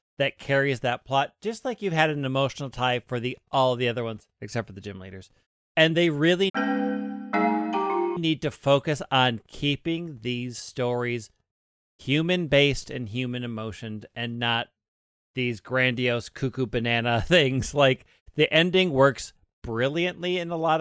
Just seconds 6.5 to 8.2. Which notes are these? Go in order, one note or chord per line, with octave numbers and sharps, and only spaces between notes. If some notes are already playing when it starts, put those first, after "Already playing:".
G#3 B3 C#4 B4 G5
G3 A3 D#4 G#4 F5 G#5
G4 G5 A#5
F4